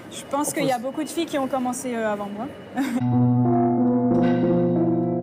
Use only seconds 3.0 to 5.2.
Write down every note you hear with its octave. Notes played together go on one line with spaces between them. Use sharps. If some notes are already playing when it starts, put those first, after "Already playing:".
Already playing: B2
B2
F4
B3
F3
F3
E4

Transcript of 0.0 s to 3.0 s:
je pense qu'il y a beaucoup de filles qui ont commencé euh, avant moi.